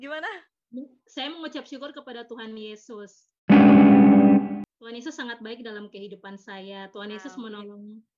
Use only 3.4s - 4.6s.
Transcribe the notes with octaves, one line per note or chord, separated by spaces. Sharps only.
G3 G#3 B3 C#4 D4